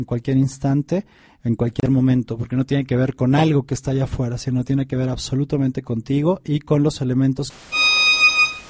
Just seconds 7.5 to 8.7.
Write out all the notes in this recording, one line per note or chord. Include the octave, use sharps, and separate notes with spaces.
D#6